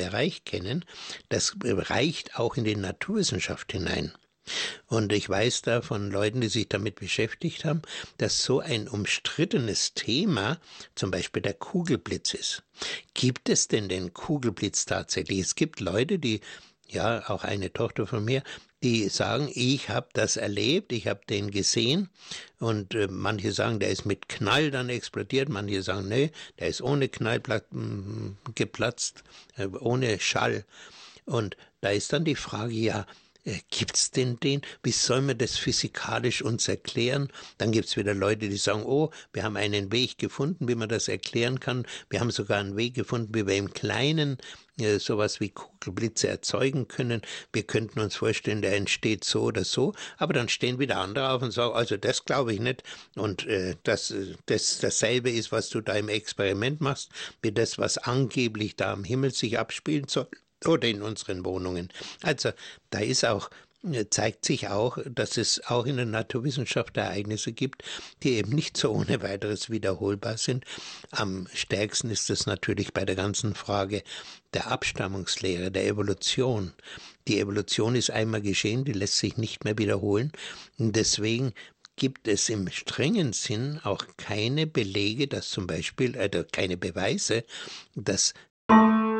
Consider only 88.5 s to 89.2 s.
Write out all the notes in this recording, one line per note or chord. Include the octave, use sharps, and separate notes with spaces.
A3 A4 E5 A5 C6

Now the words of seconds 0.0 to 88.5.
Bereich kennen, das reicht auch in die Naturwissenschaft hinein. Und ich weiß da von Leuten, die sich damit beschäftigt haben, dass so ein umstrittenes Thema zum Beispiel der Kugelblitz ist. Gibt es denn den Kugelblitz tatsächlich? Es gibt Leute, die ja, auch eine Tochter von mir, die sagen, ich habe das erlebt, ich habe den gesehen und äh, manche sagen, der ist mit Knall dann explodiert, manche sagen, nee, der ist ohne Knall geplatzt, äh, ohne Schall. Und da ist dann die Frage, ja, gibt's denn den? Wie soll man das physikalisch uns erklären? Dann gibt's wieder Leute, die sagen, oh, wir haben einen Weg gefunden, wie man das erklären kann. Wir haben sogar einen Weg gefunden, wie wir im Kleinen äh, sowas wie Kugelblitze erzeugen können. Wir könnten uns vorstellen, der entsteht so oder so, aber dann stehen wieder andere auf und sagen, also das glaube ich nicht und äh, dass das dasselbe ist, was du da im Experiment machst, wie das, was angeblich da am Himmel sich abspielen soll oder in unseren Wohnungen. Also da ist auch äh, zeigt sich auch, dass es auch in der Naturwissenschaft Ereignisse gibt, die eben nicht so ohne weiteres wiederholbar sind. Am stärksten ist es natürlich bei der ganzen Frage der Abstammungslehre, der Evolution. Die Evolution ist einmal geschehen, die lässt sich nicht mehr wiederholen. Und deswegen gibt es im strengen Sinn auch keine Belege, dass zum Beispiel, oder keine Beweise, dass